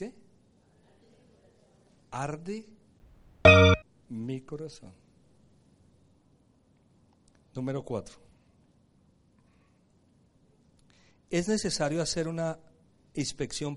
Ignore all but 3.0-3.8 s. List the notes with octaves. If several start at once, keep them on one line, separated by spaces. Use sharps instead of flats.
F#2 A#4 D#5 D6 D#7